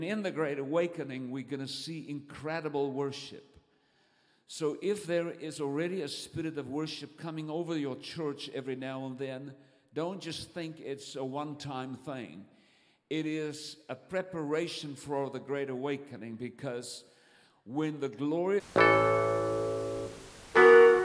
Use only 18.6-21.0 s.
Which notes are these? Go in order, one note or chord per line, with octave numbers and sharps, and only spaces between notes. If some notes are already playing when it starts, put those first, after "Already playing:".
A1 E3 A4
E3 B3 F#4 A#4